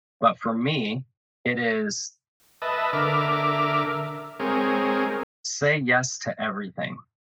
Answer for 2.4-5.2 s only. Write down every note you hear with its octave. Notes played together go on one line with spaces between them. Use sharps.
B4 D#5 E5 A5
D3 A#4 E5 D6 F6
G#3 C4 G#4 A#4 C#5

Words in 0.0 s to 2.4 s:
But for me, it is